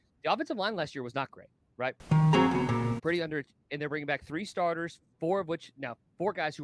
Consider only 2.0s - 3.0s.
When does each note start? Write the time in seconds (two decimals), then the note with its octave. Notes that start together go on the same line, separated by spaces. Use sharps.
2.11 D#3
2.33 G2 F#3 C4 G#4 A#5
2.51 C#2 B3
2.69 A#2